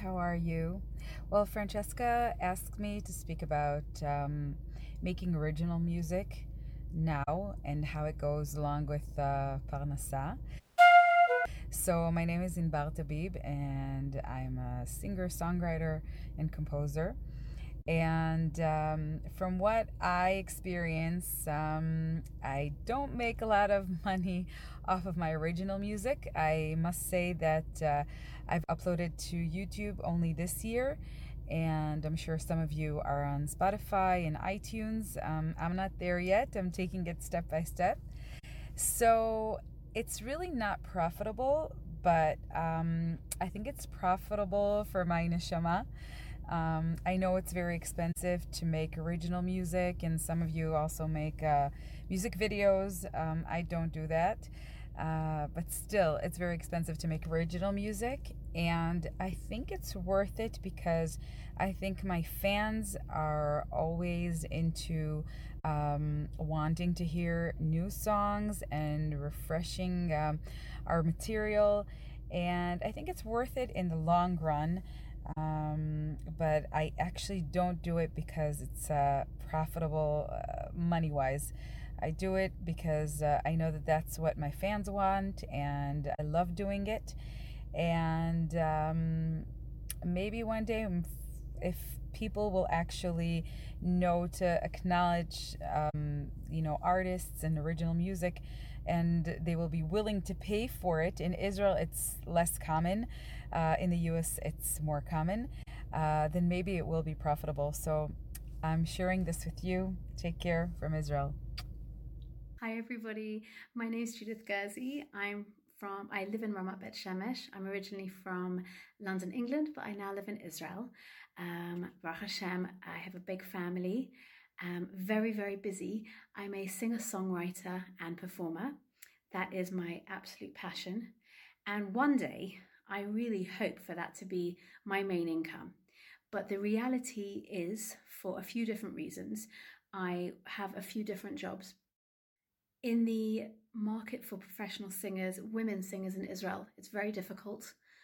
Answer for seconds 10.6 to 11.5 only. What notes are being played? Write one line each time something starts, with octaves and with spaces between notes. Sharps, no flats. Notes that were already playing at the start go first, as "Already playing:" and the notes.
F5
F5
B4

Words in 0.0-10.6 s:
How are you? Well, Francesca asked me to speak about um, making original music now and how it goes along with uh, Parnassa.